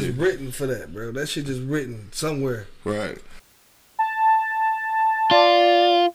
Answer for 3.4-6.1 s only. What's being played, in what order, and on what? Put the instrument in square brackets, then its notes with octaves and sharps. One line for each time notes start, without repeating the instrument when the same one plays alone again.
[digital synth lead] A5
[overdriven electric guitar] F4 [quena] D5